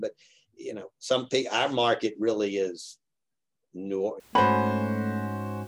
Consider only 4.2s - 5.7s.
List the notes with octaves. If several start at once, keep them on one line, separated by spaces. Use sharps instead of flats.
G#2 A3 C#4 F#4 C5 B5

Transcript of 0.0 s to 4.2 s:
But, you know, some people, our market really is, new,